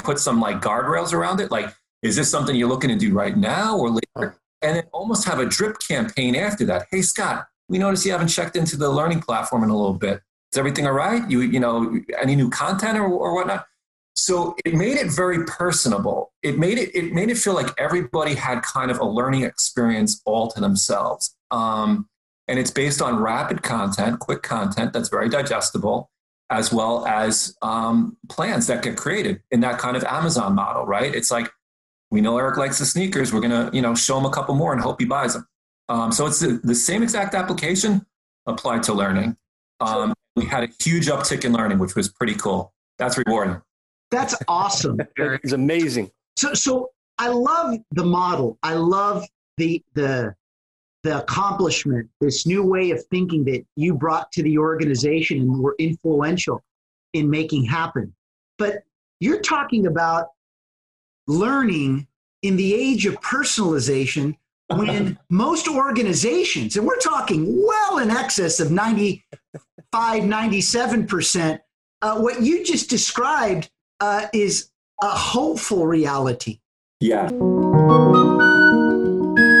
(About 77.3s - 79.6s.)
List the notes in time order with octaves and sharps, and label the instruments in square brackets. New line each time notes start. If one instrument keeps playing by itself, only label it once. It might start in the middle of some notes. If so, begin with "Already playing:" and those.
Already playing: [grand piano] B3
F#3
D#4
D#3
[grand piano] B3 [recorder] C#6
[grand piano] F#3
[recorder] D#6
[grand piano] D#4
[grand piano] F#3 [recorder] F#6
[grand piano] D#4
A#3
F#4
F#3
D#4
[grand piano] A#3 [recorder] G#6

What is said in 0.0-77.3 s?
put some like guardrails around it? Like, is this something you're looking to do right now or later? and then almost have a drip campaign after that. Hey, Scott, we notice you haven't checked into the learning platform in a little bit. Is everything all right? You, you know, any new content or, or whatnot? So it made it very personable. It made it, it made it feel like everybody had kind of a learning experience all to themselves. Um, and it's based on rapid content, quick content that's very digestible, as well as um, plans that get created in that kind of Amazon model, right? It's like we know Eric likes the sneakers. We're gonna, you know, show him a couple more and hope he buys them. Um, so it's the, the, same exact application applied to learning. Um, we had a huge uptick in learning, which was pretty cool. That's rewarding. That's awesome. it's amazing. So, so I love the model. I love the the the accomplishment. This new way of thinking that you brought to the organization and were influential in making happen. But you're talking about learning in the age of personalization when most organizations, and we're talking well in excess of 95, 97%, uh, what you just described uh, is a hopeful reality. Yes.